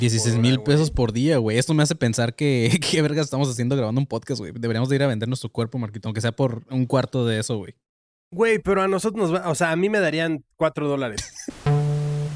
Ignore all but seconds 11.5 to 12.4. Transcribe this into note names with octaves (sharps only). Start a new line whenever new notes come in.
D3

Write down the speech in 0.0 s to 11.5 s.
16 por mil pesos por día, güey. Esto me hace pensar que qué verga estamos haciendo grabando un podcast, güey. Deberíamos de ir a vender nuestro cuerpo, Marquito, aunque sea por un cuarto de eso, güey. Güey, pero a nosotros nos va, o sea, a mí me darían 4 dólares,